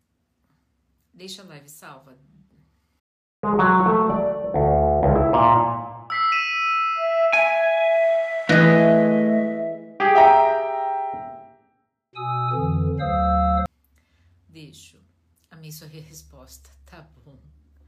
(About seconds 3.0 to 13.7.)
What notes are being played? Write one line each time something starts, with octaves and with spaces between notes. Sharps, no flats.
G#3
F#3
A3
D5
D2
C#2
E4
A#2
E6 B6 C7
B6 D#7 E7
E5
E5 G#5
E3 A3 G#4 D#5
G4 G#4
E5 G5 A#5
B2 G#5 D#6 E6
F2 D3 E3
D2 F#3 C5 F5 D#6 E6